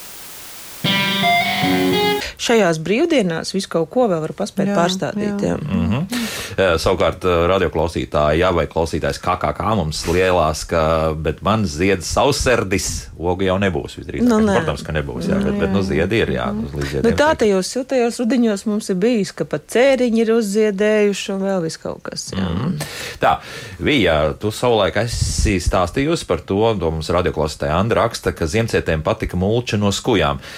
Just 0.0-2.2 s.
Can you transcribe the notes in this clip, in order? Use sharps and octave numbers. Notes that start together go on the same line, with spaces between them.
G3
F5
G3 F#5
F#3 C#4
G#4